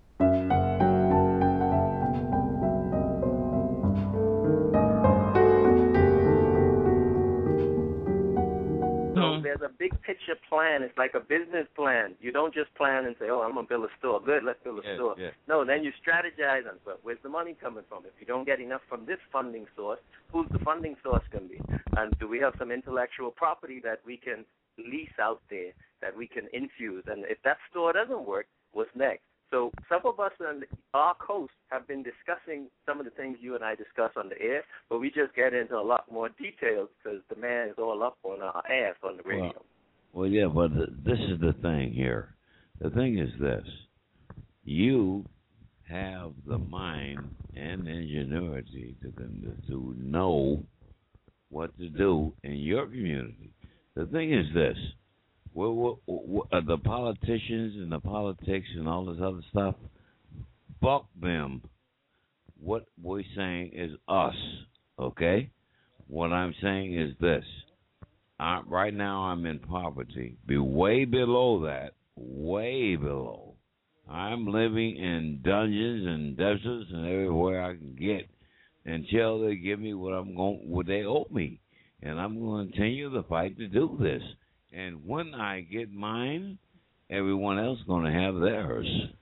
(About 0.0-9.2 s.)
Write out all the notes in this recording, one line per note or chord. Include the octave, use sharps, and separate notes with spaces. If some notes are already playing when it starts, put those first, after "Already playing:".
F#2 E5
F#1 F#5
F#3 G5
F#1 A5
F#2 G5
F#5
F#1 E5
B2 G5
C2 G5
F#3 E5
C2 D#5
B2 C5
C2 E5
G2
A3
D#3
A1 D#5
G2 C5
A3 F#4
E2 F#4
F#1 G4
D#3 A4
F#1 G4
E2 F#4
F#1 F#4
D#3 G4
D#2
F#3 G4
D#2 F#5
D#3
F#5